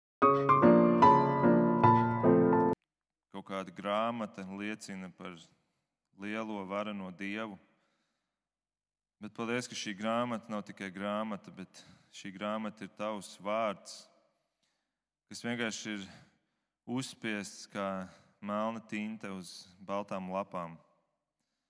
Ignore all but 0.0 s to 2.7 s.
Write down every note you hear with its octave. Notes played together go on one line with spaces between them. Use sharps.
C#3 C#6 D#6
C6 D6
F3 A#3 D4
C#3 A5 B5
F3 A#3 D4
A#2 A5 B5
F3 A3 C4
A5